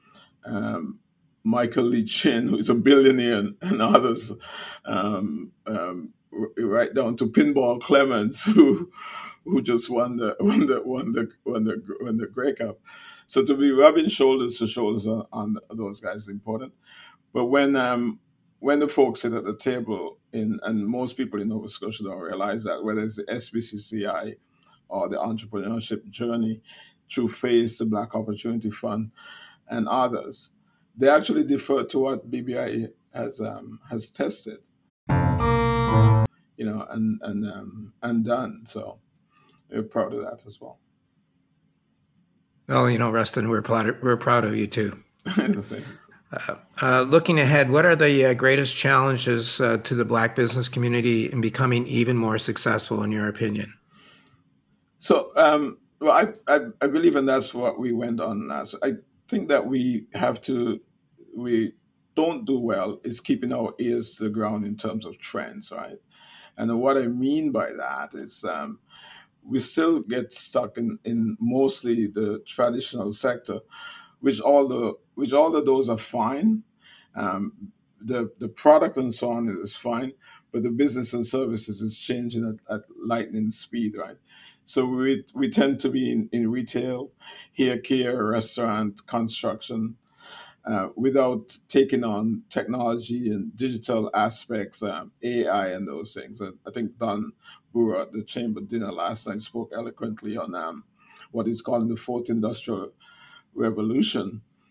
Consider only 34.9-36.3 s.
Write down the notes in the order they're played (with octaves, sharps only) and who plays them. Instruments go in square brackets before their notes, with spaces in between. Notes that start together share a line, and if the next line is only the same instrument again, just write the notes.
[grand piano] G1 F2 [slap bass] C3 B3 D4
[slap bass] B1 C3 [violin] A#3 [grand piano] D6
[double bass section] A2 [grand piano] B5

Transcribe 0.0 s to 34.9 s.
um, Michael Lee Chin, who is a billionaire, and, and others, um, um, right down to Pinball Clemons, who who just won the won the won the won the won the Grey Cup. So to be rubbing shoulders to shoulders on, on those guys is important. But when um, when the folks sit at the table, in and most people in Nova Scotia don't realize that whether it's the SBCCI or the entrepreneurship journey through FACE, the Black Opportunity Fund, and others, they actually defer to what BBI has um, has tested,